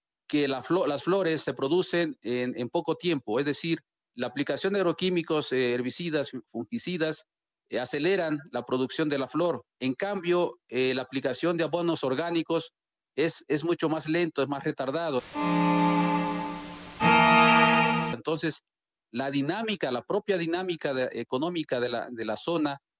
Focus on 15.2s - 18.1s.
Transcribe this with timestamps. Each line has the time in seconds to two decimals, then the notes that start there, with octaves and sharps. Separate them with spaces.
15.34 F3 G#3 D4
17.00 E3 A#3 A#4 D#5 G#5 A5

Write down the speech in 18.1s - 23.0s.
Entonces, la dinámica, la propia dinámica económica de la, de la zona